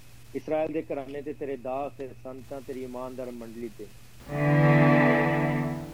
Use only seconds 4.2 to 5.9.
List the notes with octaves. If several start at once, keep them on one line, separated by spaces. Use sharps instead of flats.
D3 E3 B3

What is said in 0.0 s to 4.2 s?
ਇਸਰਾਇਲ ਦੇ ਘਰਾਣੇ ਤੇ ਤੇਰੇ ਦਾਸ ਤੇ ਸੰਤਾਂ, ਤੇਰੀ ਇਮਾਨਦਾਰ ਮੰਡਲੀ ਤੇ।